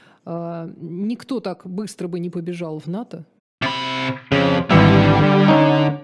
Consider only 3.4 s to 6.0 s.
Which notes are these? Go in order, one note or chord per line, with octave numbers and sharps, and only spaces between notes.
C3 B5
F2 C#3
G#1 D3 E3 G3 E5
C#4 D#4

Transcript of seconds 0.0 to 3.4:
никто так быстро бы не побежал в НАТО,